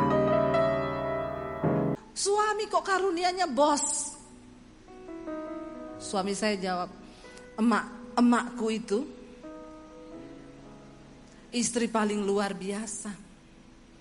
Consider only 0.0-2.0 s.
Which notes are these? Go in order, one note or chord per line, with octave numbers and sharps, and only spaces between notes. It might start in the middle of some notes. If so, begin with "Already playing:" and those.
Already playing: D#2 C#3 G3 B5
D#5
D#5
E5
E5
D#2 C#3 E3 G#3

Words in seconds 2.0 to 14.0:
suami kok karunianya bos. Suami saya jawab, emak, emakku itu istri paling luar biasa.